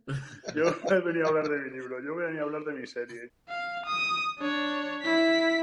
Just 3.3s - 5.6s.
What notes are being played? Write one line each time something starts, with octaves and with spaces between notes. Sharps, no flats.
F5
D#6
D4 C#5
E4 B6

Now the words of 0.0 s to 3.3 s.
yo he venido a hablar de mi libro, yo venía a hablar de mi serie.